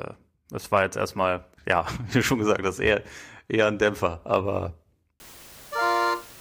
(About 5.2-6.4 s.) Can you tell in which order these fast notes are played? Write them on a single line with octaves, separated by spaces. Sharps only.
D5 A#4 F5 F4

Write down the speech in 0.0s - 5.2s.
äh, es war jetzt erstmal, ja, wie schon gesagt hast, eher, eher ein Dämpfer, aber